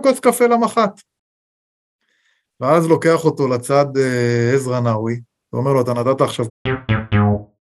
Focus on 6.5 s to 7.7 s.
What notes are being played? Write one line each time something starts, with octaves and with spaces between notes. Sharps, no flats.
C3
A2
G#2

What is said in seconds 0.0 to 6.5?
כוס קפה למח"ט. ואז לוקח אותו לצד אה, עזרא נאווי, ואומר לו, אתה נתת עכשיו